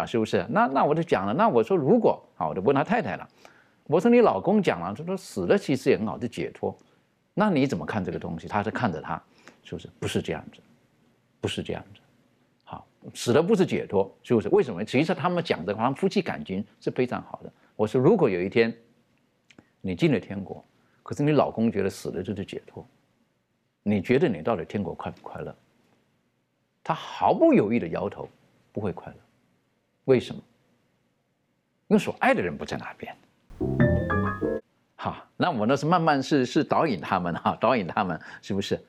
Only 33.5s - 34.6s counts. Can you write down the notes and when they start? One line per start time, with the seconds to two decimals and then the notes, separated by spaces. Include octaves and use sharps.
33.61 C2 F#4
33.79 E1 F2 C4 D5 A6
33.97 E3 C5
34.10 G2 G#4 D6 G#6
34.23 C6 C#6 D#6 G#6
34.41 A3 D#4 F#4 A4 A#4 C5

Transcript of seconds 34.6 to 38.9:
哈，那我那是慢慢是是导引他们哈，导引他们是不是？